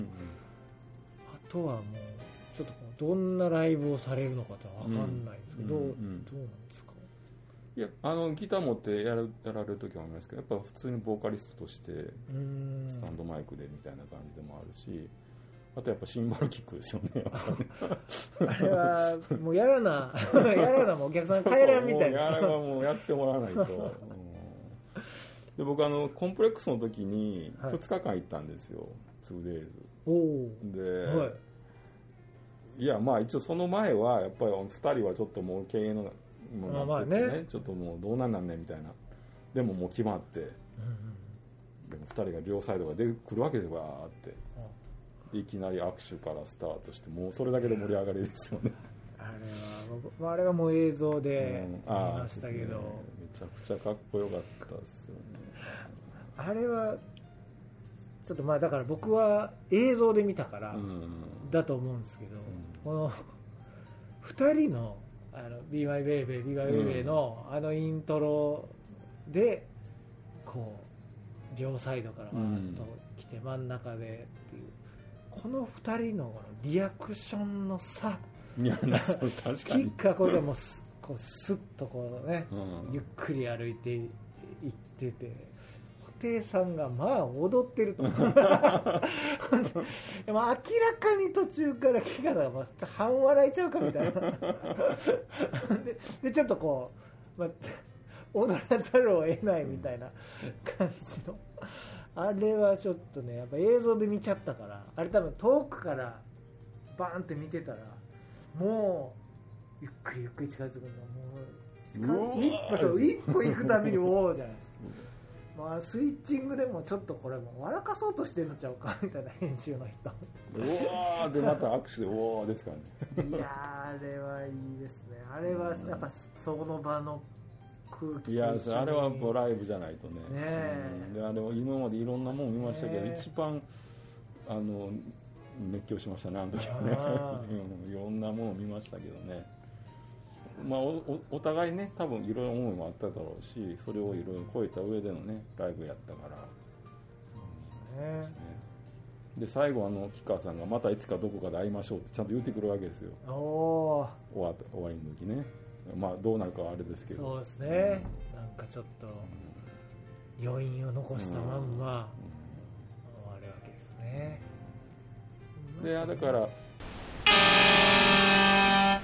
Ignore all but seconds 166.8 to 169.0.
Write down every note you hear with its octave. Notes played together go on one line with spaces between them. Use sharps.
G3 G#4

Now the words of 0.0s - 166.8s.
あとはもうちょっとどんなライブをされるのかって分かんないですけど、うんうんうん。どうなんですか？いやあのギター持ってやるやられる時もありますけどやっぱ普通にボーカリストとしてスタンドマイクでみたいな感じでもあるし、あとやっぱシンバルキックですよねあれはもうやらな やらなもうお客さん帰らんみたいな。らはもうやってもらわないと、 うん。で僕あのコンプレックスの時にはい。2日間行ったんですよ、2days おおで、はい。いやまあ一応その前はやっぱり2人はちょっともう経営の まあまあなっててねちょっともうどうなんなんねんみたいな。でももう決まって。うん でも2人が両サイドが出てくるわけでわーって。いきなり握手からスタートしてもうそれだけで盛り上がりですよね。あれは僕まああれはもう映像でうん。見ましたけど、そうですね。めちゃくちゃかっこよかったですよね。あれはちょっとまあだから僕は映像で見たからうん。だと思うんですけど、この 2人の あの Be My Baby Be My Baby のあのイントロ でこう両サイドからわーっと来て真ん中でっていう。この2人のリアクションの差。いやなそう確かに。キッ、カーこでもすこうスッとこうね、うん。ゆっくり歩いていってて布袋さんがまあ踊ってると。でも明らかに途中からキカがまあ半笑いちゃうかみたいな。ででちょっとこう、まあ、踊らざるを得ないみたいな感じの。あれはちょっとねやっぱ映像で見ちゃったからあれ多分遠くからバーンって見てたらもうゆっくりゆっくり近づくの。もう一歩一歩行くたびにおおじゃないまあ、スイッチングでもちょっとこれも笑かそうとしてるんちゃうかみたいな編集の人。うわーでまた握手でおーですからね。いやーあれはいいですね。あれはやっぱその場の空気いやあれはもうライブじゃないとね。え。うん。であれは今までいろんなもん見ましたけど、ねえ。一番あの熱狂しましたねあの時はね。いろんなもの見ましたけどねまあ、おおお互いね多分いろいろ思いもあっただろうしそれをいろいろ超えた上でのねライブやったから、ねね。で最後あの吉川さんがまたいつかどこかで会いましょうってちゃんと言ってくるわけですよ。おお終わ終わりの時ね。まあどうなるかはあれですけど。そうですね。なんかちょっと余韻を残したまんま終わるわけですね。でだから